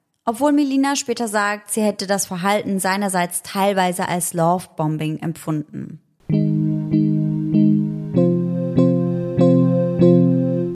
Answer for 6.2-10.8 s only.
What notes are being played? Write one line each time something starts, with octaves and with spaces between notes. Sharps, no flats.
D#3 G#3 D#4
D#3 G#3 D#4
D#3 G#3 D#4
C3 F3 C4 F4 C5
C3 F3 C4 F4 C5
C3 F3 C4 F4 C5
C3 F3 C4 F4 C5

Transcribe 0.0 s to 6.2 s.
Obwohl Melina später sagt, sie hätte das Verhalten seinerseits teilweise als Lovebombing empfunden.